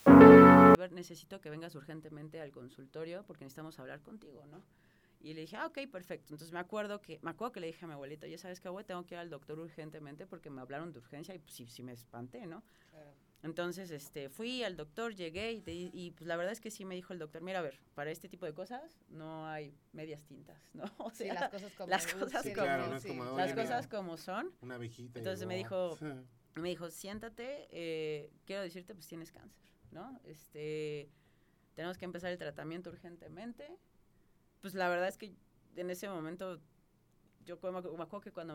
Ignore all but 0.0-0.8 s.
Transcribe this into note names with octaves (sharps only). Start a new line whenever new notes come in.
F#2 C#3 F#3 B3 C#4 C#5
A4